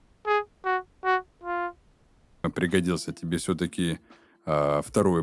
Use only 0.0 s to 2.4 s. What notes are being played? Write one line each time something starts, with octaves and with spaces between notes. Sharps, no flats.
G#4
F#4
F#4
F4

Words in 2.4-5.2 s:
и пригодился». Тебе все-таки э, второе